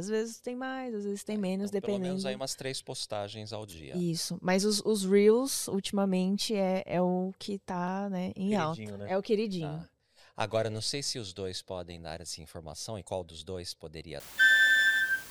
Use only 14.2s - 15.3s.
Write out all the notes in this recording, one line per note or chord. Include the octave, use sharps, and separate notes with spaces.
G6 A6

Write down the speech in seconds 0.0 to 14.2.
Às vezes tem mais, às vezes tem menos, Então, Pelo dependendo. menos aí umas três postagens ao dia. Isso. Mas os, os Reels, ultimamente, é, é o que tá, né, em alta. Queridinho, né? É o queridinho. Tá. Agora, não sei se os dois podem dar essa informação e qual dos dois poderia